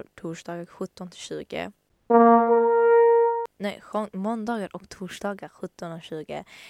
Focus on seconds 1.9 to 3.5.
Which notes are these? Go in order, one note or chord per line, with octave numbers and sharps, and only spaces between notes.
A#3
A#4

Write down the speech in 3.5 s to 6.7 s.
Nej, måndagar och torsdagar 17.20.